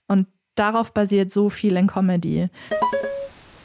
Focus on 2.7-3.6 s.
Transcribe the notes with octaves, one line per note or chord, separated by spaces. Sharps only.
D#5
B5
C#5
C#5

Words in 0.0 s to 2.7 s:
Darauf basiert so viel in Comedy.